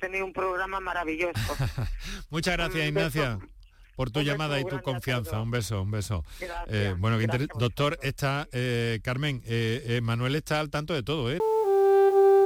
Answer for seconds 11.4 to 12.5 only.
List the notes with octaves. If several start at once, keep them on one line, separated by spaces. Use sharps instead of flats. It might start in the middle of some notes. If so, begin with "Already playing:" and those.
Already playing: A4
G4
G4